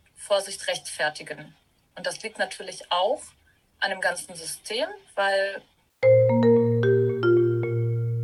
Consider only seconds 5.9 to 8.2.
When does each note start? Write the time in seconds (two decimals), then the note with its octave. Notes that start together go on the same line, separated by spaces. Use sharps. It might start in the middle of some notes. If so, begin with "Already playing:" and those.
6.03 A#2 C5
6.29 A#3
6.43 A#4
6.56 A#2
6.83 A#2 G4
7.10 A#2
7.23 F4
7.37 A#2
7.64 A#2